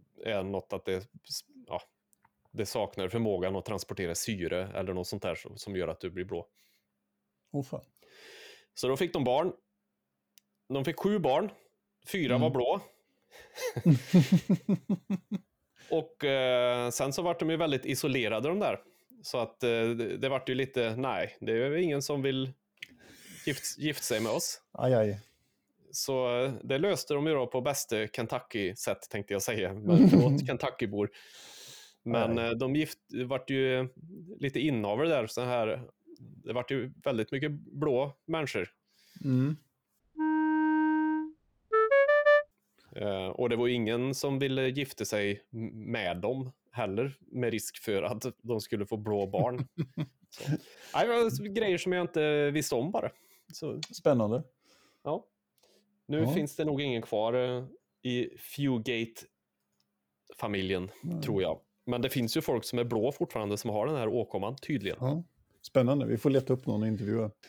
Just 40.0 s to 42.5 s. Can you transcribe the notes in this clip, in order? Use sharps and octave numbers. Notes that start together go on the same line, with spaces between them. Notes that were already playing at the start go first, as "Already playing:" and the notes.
D#4
A4
C#5
D5
D5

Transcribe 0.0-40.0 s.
är något att det, ja, det saknar förmågan att transportera syre eller något sånt där som, som gör att du blir blå. Fan. Så då fick de barn. De fick sju barn. Fyra Mm. var blå. och eh, sen så vart de ju väldigt isolerade de där. Så att eh, det, vart ju lite, nej, det är ingen som vill gift, gift sig med oss. Aj, aj. Så eh, det löste de ju då på bästa Kentucky-sätt tänkte jag säga. Men förlåt Kentucky-bor. Men Nej. eh, de gift, det vart ju lite inavel där. Så här, det vart ju väldigt mycket blå människor. Mm.